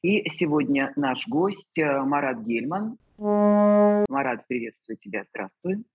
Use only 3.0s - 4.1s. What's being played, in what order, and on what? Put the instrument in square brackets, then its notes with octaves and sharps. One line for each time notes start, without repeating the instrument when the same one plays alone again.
[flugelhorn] G#3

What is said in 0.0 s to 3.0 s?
И сегодня наш гость э, Марат Гельман.